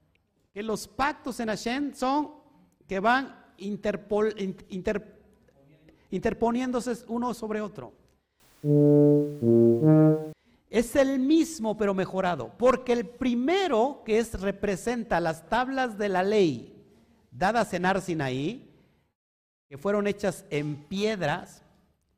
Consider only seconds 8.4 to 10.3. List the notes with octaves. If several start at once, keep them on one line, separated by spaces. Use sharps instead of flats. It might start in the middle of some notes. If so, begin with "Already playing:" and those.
D3
A#2
D#3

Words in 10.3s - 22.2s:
Es el mismo pero mejorado, porque el primero que es representa las tablas de la ley dadas en Arsinaí, que fueron hechas en piedras,